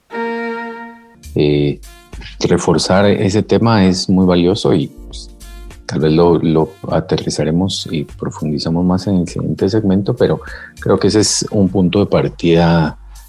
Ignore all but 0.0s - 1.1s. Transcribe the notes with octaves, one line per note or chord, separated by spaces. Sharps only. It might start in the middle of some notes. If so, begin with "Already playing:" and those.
A#3 A#4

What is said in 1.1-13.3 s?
eh, reforzar ese tema es muy valioso y pues, tal vez lo, aterrizaremos y profundizamos más en el siguiente segmento, pero creo que ese es un punto de partida